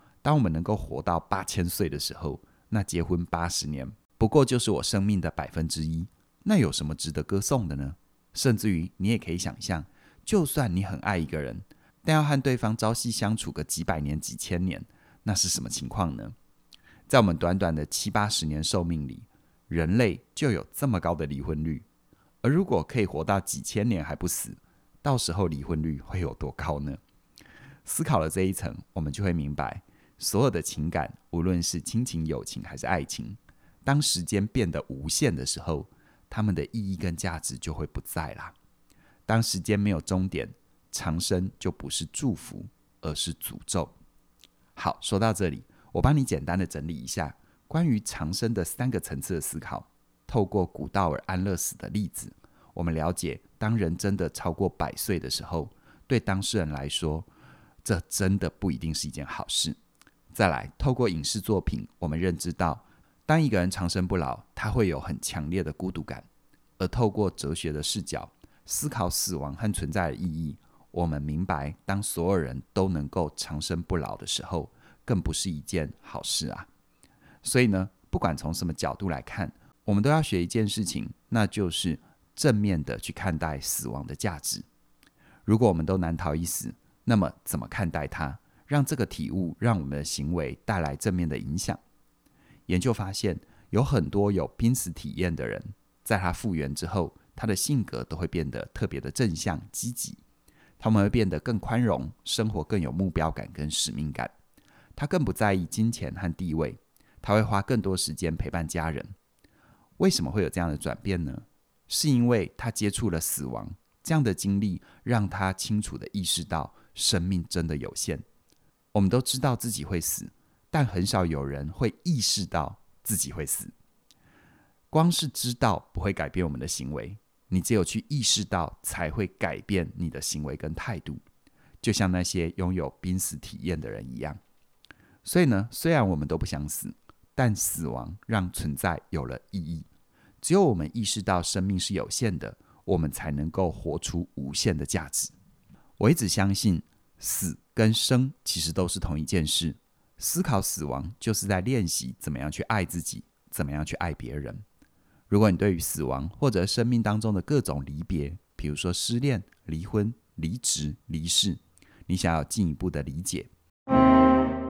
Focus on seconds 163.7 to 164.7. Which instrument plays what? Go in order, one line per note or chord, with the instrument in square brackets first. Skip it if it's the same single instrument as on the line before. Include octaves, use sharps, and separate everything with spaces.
[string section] D#2 C3 [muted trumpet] C4